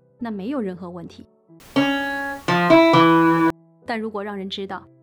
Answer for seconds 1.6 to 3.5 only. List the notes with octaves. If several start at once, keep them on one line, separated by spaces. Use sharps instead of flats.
C#4
F3
E4
E3